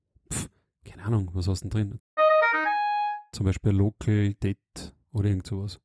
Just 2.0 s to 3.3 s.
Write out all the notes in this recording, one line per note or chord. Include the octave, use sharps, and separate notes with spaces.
D#5
D#5
A#4
D#4
G#5